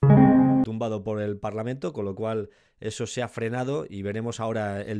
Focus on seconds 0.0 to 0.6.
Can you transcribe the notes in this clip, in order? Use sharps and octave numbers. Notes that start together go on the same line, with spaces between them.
C#3
G#3
C4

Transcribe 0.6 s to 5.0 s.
tumbado por el Parlamento, con lo cual eso se ha frenado y veremos ahora el